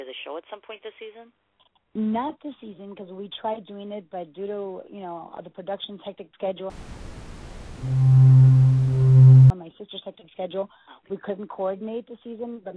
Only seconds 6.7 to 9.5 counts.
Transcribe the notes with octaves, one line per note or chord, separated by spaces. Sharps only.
C3
C3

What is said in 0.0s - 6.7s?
the show at some point this season? Not this season because we tried doing it, but due to you know the production's hectic schedule